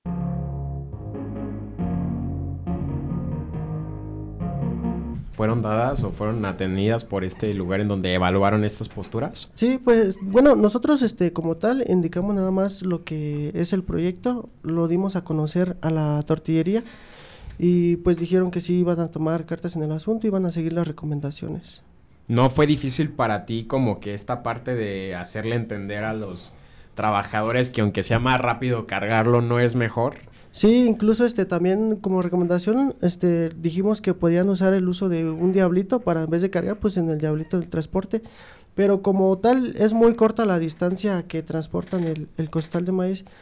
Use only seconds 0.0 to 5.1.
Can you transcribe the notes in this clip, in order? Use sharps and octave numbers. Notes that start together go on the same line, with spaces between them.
C#2 C#3 F3
G#1 G#2
G#3 C#4
G#3 C#4
F1 F2 C#3 F3 A#3
F1 D#2 C#3 F3
D#3
F3
D#3
G#1 G#2 D#3
C#2 C#3 F3
F3 A#3
F3 A#3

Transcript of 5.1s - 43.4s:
fueron dadas o fueron atendidas por este lugar en donde evaluaron estas posturas? Sí, pues bueno, nosotros este, como tal indicamos nada más lo que es el proyecto, lo dimos a conocer a la tortillería y pues dijeron que sí iban a tomar cartas en el asunto y iban a seguir las recomendaciones. ¿No fue difícil para ti como que esta parte de hacerle entender a los trabajadores que aunque sea más rápido cargarlo no es mejor? Sí, incluso este también como recomendación este dijimos que podían usar el uso de un diablito para en vez de cargar pues en el diablito del transporte, pero como tal es muy corta la distancia que transportan el, el costal de maíz,